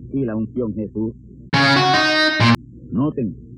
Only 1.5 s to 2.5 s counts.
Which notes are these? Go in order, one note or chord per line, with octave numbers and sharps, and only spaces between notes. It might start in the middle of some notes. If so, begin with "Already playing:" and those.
C#3
F#4
D#4
A#2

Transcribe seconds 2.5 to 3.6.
Noten,